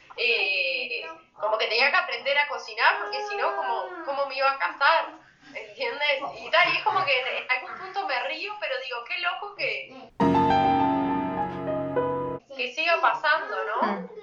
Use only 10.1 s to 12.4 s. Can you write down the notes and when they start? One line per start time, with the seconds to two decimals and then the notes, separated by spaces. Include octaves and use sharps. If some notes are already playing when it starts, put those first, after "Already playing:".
10.20 F#2 C#3 F3 A#3 A#5
10.35 A5
10.50 G5
10.65 G5
10.80 A5
11.09 A5
11.37 G#5
11.67 D#5
11.96 B4